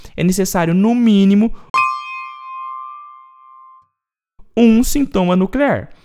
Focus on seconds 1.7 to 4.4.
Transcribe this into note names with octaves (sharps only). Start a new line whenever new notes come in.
C6 D6 D#7